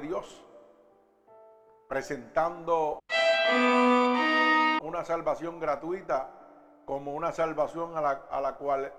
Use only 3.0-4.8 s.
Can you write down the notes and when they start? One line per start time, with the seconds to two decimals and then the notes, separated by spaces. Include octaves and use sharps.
3.10 E5 G5
3.47 B3 D6
4.16 D#4 A#5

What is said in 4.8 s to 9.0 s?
una salvación gratuita como una salvación a la, a la cual